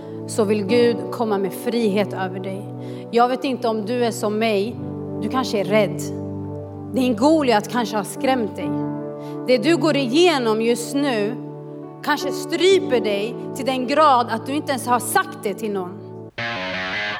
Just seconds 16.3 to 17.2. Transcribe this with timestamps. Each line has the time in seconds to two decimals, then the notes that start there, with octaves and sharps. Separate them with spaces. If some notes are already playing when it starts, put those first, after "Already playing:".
16.39 A#2
16.56 F#2
16.74 F#2
16.93 G#2